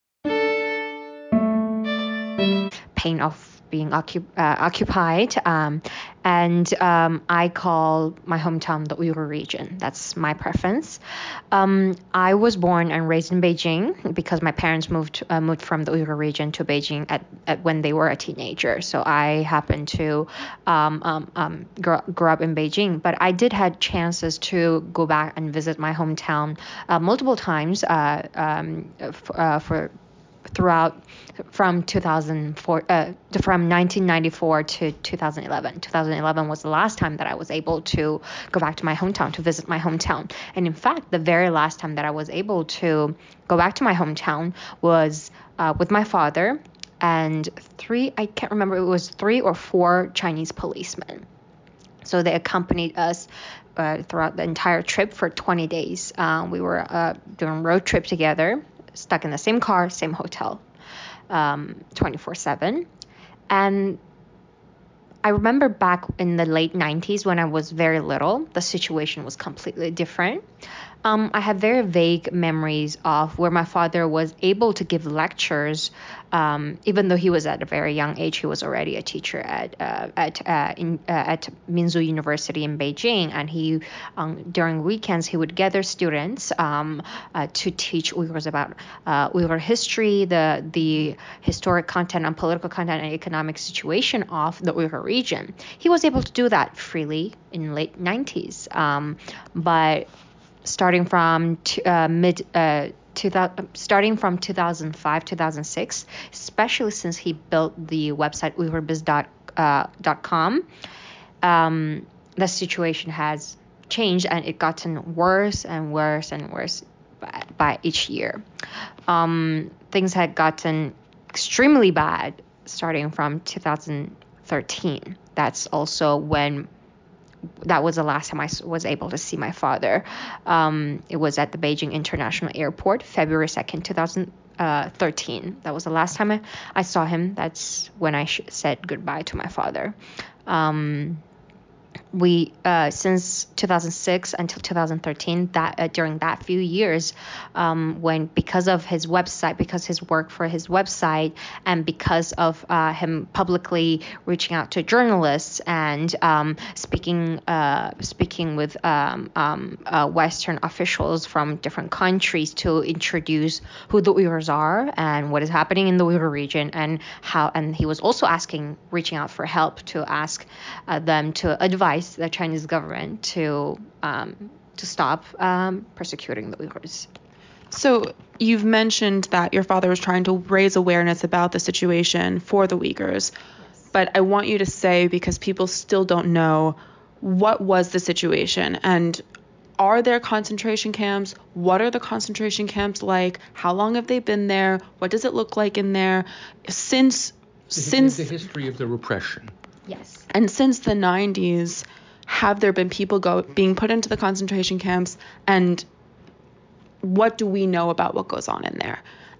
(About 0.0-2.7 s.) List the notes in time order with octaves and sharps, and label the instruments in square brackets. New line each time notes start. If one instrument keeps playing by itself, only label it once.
[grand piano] D4 [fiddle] A4
[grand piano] A3
[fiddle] D5
[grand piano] G3 [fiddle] E5